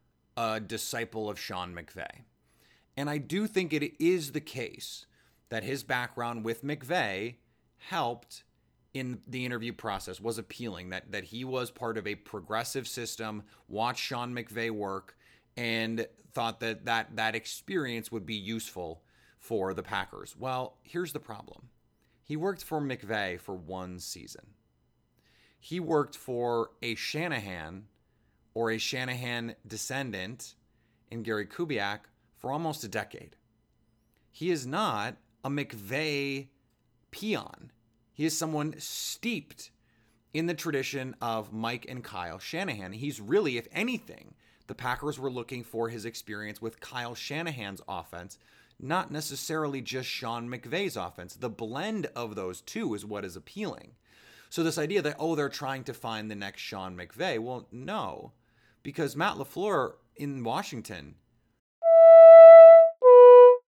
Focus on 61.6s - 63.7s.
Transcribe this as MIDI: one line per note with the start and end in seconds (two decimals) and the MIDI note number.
61.85 62.87 76
63.05 63.52 71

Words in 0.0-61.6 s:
a disciple of Sean McVay. And I do think it is the case that his background with McVay helped in the interview process was appealing that that he was part of a progressive system watched Sean McVay work and thought that that that experience would be useful for the Packers. Well, here's the problem. He worked for McVay for one season. He worked for a Shanahan or a Shanahan descendant in Gary Kubiak for almost a decade. He is not a McVay peon. He is someone steeped in the tradition of Mike and Kyle Shanahan. He's really, if anything, the Packers were looking for his experience with Kyle Shanahan's offense, not necessarily just Sean McVay's offense. The blend of those two is what is appealing. So, this idea that, oh, they're trying to find the next Sean McVay, well, no, because Matt LaFleur in Washington